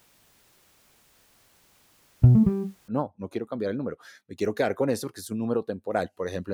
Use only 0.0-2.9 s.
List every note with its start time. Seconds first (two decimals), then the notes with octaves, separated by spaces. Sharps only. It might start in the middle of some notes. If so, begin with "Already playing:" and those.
2.23 B2
2.35 A3
2.46 G3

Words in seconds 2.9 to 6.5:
No, no quiero cambiar el número, me quiero quedar con esto porque es un número temporal, por ejemplo.